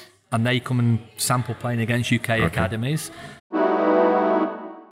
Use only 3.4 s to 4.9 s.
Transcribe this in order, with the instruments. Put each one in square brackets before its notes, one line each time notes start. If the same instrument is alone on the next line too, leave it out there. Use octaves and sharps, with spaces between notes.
[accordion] G3 A3 B3 D#4 E4 F#4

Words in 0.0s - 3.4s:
and they come and sample playing against UK academies.